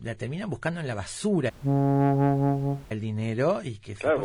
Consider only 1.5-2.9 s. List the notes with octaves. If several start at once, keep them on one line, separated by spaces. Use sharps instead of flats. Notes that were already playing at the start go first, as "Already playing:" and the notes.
C#3